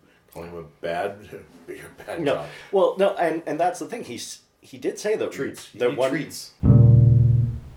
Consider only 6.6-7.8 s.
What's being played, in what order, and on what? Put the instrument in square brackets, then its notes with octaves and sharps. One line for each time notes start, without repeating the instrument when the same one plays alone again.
[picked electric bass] D#1 C#2 A#2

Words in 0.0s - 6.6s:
calling him a bad, bad No, well, no, and and that's the thing. He's he did say that Treats. You that one treats.